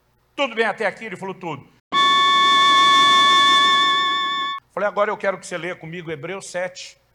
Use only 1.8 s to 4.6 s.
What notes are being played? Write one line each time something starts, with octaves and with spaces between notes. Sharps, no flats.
C#6 A6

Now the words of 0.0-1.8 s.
Tudo bem até aqui? Ele falou tudo.